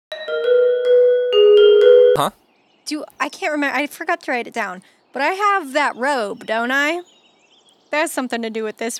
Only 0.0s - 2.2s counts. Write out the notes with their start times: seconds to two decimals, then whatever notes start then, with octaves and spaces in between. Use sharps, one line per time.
0.12 D#5
0.28 A#4
0.44 B4
0.85 B4
1.33 G#4
1.57 A#4
1.81 B4